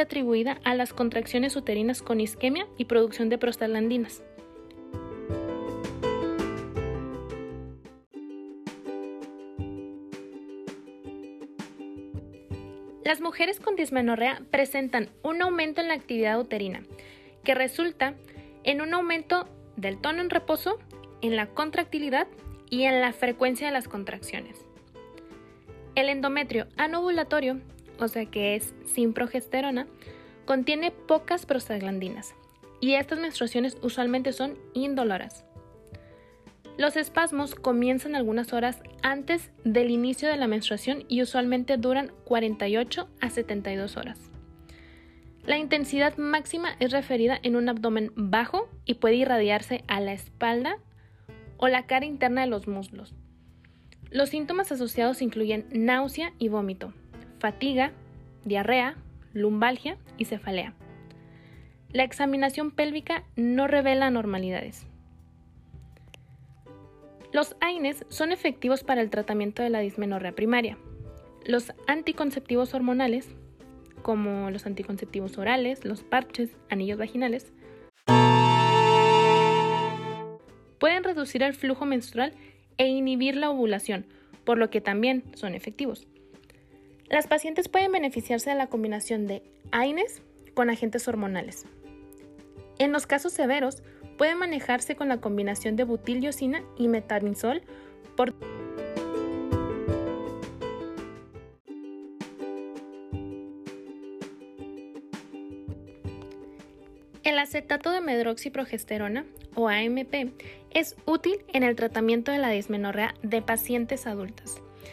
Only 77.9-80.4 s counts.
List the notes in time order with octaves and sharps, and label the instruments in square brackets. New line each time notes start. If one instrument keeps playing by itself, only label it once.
[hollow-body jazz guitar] B2 [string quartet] E3 A3 A4 [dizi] A#5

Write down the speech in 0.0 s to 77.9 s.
atribuida a las contracciones uterinas con isquemia y producción de prostaglandinas. Las mujeres con dismenorrea presentan un aumento en la actividad uterina, que resulta en un aumento del tono en reposo, en la contractilidad y en la frecuencia de las contracciones. El endometrio anovulatorio, o sea que es sin progesterona, contiene pocas prostaglandinas y estas menstruaciones usualmente son indoloras. Los espasmos comienzan algunas horas antes del inicio de la menstruación y usualmente duran 48 a 72 horas. La intensidad máxima es referida en un abdomen bajo y puede irradiarse a la espalda o la cara interna de los muslos. Los síntomas asociados incluyen náusea y vómito, fatiga, diarrea, lumbalgia y cefalea. La examinación pélvica no revela anormalidades. Los AINES son efectivos para el tratamiento de la dismenorrea primaria. Los anticonceptivos hormonales como los anticonceptivos orales, los parches, anillos vaginales,